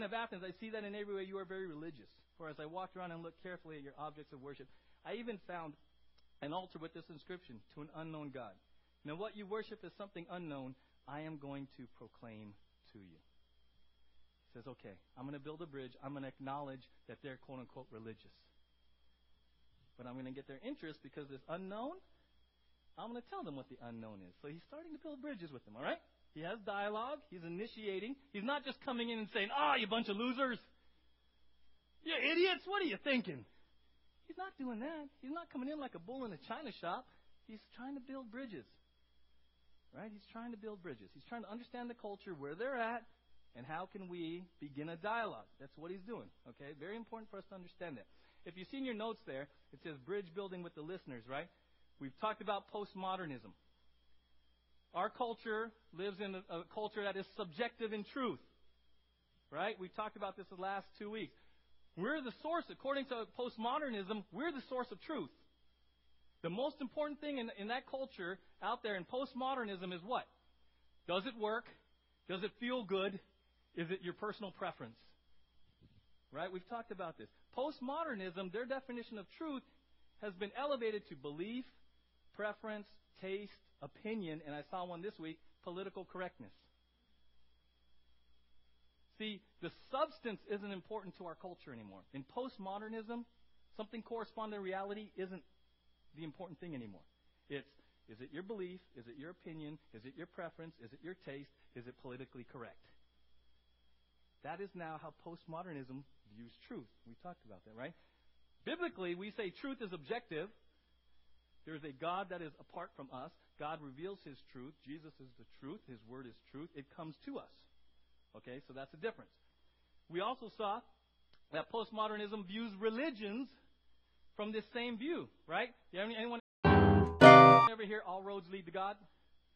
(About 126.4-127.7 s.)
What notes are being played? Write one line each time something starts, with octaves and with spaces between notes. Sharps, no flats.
E2 G2 D#3 G4
C3 D#3 B4 D5 D#5 F5 A#5 D6